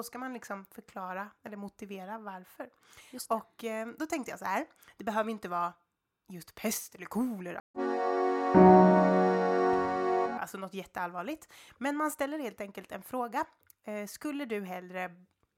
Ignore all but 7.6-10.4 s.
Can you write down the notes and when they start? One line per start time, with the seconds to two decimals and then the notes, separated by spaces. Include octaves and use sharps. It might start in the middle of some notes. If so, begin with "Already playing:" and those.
7.77 A#3 C#4 F#4
8.54 F#3 D#4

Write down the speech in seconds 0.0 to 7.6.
ska man liksom förklara eller motivera varför. Och eh, då tänkte jag så här, det behöver inte vara just pest eller kolera,